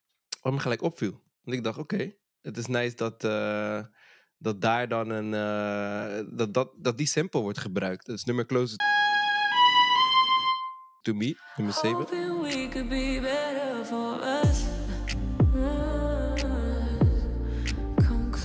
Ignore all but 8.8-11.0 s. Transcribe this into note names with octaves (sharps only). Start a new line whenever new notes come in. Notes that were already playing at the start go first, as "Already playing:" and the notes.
Already playing: G#5
B5
C6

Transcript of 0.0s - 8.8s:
wat me gelijk opviel. Want ik dacht, oké, het is nice dat, eh, dat daar dan een. eh, dat, dat, dat die sample wordt gebruikt. Dat is nummer Closer